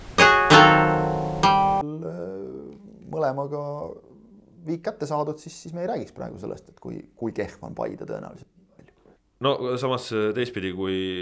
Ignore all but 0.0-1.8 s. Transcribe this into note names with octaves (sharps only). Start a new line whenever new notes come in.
F#4 G#4 C#5 D#5
D#3 F#3 C4 F4 F#4 A4
G3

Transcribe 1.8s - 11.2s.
äh, mõlemaga viik kätte saadud, siis, siis me ei räägiks praegu sellest, et kui, kui kehv on Paide tõenäoliselt no samas teistpidi, kui